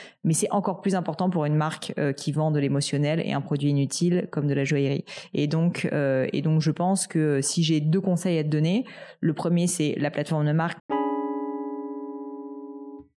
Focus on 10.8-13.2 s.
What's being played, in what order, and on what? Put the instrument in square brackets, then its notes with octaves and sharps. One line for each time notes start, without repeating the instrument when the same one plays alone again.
[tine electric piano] C#4 D4 G#4 G#5 B5